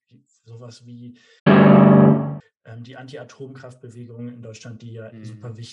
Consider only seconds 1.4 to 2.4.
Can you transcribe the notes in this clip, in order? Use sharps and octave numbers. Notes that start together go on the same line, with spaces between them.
D2 G2 G3 C#4